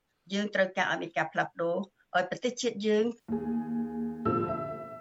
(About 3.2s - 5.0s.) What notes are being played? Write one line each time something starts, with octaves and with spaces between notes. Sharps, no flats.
D#2 G#4
B2 D3 F3 E6
E5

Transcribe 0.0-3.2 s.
យើងត្រូវការឲ្យមានការផ្លាស់ប្ដូរឲ្យប្រទេសជាតិយើង